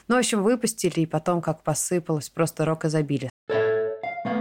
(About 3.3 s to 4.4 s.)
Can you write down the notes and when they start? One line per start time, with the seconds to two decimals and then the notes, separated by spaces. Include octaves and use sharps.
3.50 A4 C#5 D#5 E5
4.03 F5
4.25 A3 B3 F5